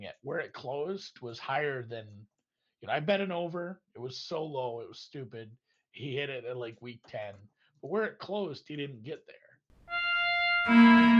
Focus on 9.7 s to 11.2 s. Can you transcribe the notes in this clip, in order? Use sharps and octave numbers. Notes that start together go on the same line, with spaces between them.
F5
A#3 E4